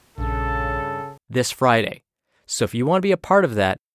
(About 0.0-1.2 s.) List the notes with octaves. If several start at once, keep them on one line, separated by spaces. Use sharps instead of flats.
A#1 G2 C#3 D4 A4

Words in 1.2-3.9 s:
this Friday. So if you want to be a part of that,